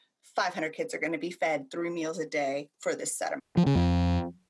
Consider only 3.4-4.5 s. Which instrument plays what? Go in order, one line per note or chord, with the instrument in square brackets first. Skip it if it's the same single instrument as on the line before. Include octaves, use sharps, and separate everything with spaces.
[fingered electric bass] F3
C#3
F2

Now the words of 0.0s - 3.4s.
500 kids are going to be fed three meals a day for this set of